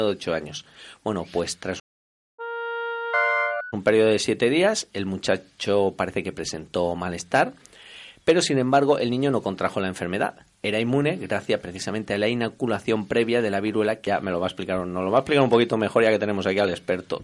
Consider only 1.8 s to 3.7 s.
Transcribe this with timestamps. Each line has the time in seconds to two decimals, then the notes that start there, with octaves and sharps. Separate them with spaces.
2.40 A#4
3.14 D5 F5 C6 F#6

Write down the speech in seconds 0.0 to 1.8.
de 8 años. Bueno, pues tras